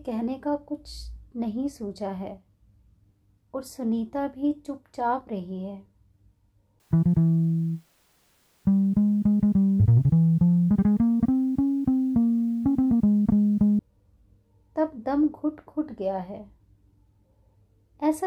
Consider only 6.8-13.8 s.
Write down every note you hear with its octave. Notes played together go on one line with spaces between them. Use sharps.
E3
F3
E3
G3
G#3
G#3
G#3
G3
G#2
A#2
C3
C#3
E3
F3
G#3
G3
G#3
A#3
A#3
C4
C#4
C4
A#3
C#4
C4
A#3
G#3
A#3
G#3
G#3